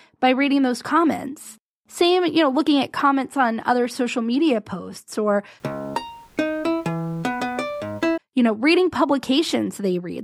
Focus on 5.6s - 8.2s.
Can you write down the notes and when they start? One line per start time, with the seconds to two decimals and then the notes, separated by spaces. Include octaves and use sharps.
5.65 C#2
5.96 A#5
6.39 D#4
6.65 E4
6.86 E3
7.25 B3
7.41 B3
7.59 D5
7.82 G#2
8.03 E4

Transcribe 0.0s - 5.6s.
by reading those comments. Same, you know, looking at comments on other social media posts or,